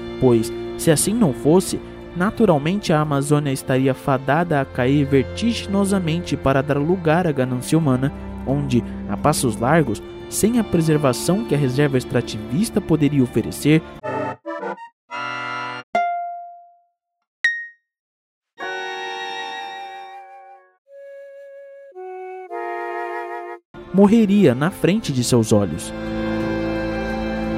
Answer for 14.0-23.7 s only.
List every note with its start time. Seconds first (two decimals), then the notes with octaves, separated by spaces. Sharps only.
14.04 G#2 C3 D4 A4 D#5 A5
14.46 E4 D5
14.61 F3 G3 D4 A#4 B4
14.77 A#5
15.12 B2 D4 F5 B5 E6 F6
15.95 F5
17.44 A#6
18.60 F#4 A#4 C#5 G5 A5 A#6
20.89 C#5
21.94 F#4
22.49 F4 G#4 A#4 F5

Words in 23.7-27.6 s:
morreria na frente de seus olhos.